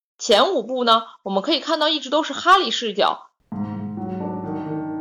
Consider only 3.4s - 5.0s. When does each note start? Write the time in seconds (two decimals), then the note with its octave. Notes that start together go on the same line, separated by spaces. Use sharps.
3.52 G#2
3.74 G#2
3.97 F#3
4.20 D4
4.44 D#3
4.66 D#3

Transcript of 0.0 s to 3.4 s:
前五部呢，我们可以看到一直都是哈利视角。